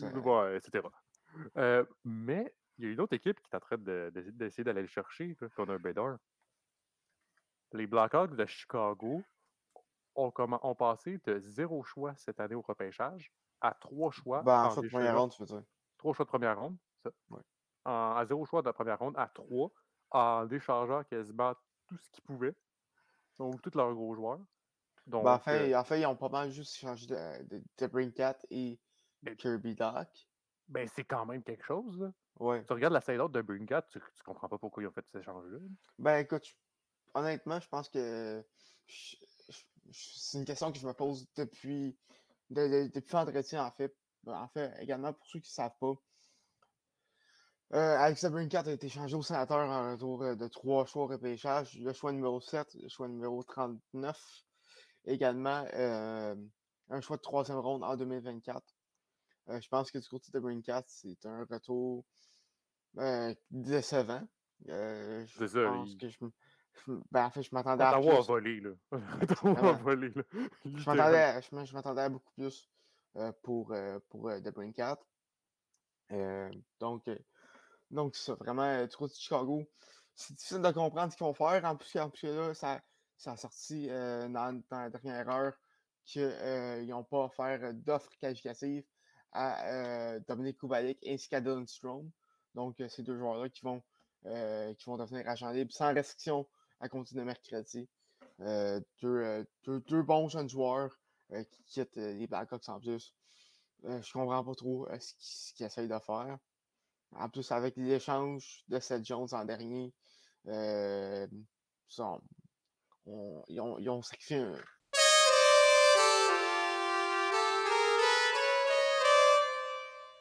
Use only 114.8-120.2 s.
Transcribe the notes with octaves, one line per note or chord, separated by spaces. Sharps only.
C#5 D#5
C5 D5
G4 A4
F4 G4
G4 A4
G#4 A#4
A4 B4
B4 C#5
C#5 D#5
C5 D5